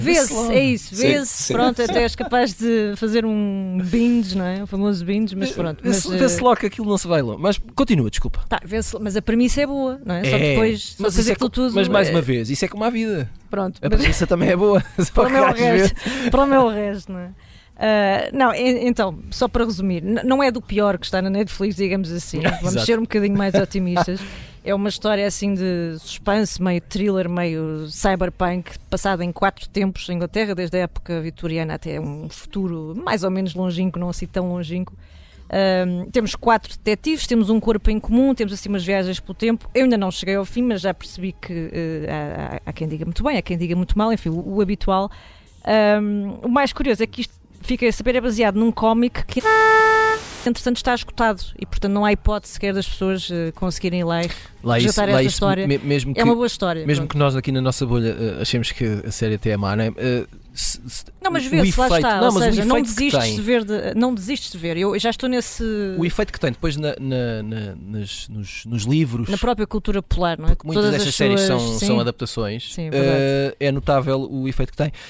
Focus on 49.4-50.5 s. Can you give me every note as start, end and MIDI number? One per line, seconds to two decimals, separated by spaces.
49.45 50.14 69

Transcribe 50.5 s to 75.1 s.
entretanto está escutado e portanto não há hipótese sequer das pessoas uh, conseguirem ler lá isso, esta história. Me, mesmo é que, uma boa história. Mesmo pronto. que nós aqui na nossa bolha uh, achemos que a série até é má, não é? Uh, se, se, não, mas vê-se, lá está. Não, ou seja, não desistes, de ver de, não desistes de ver. Eu já estou nesse. O efeito que tem depois na, na, na nas, nos, nos, livros. Na própria cultura polar, não é? Porque muitas destas séries são, são adaptações. Sim, é, uh, é notável o efeito que tem.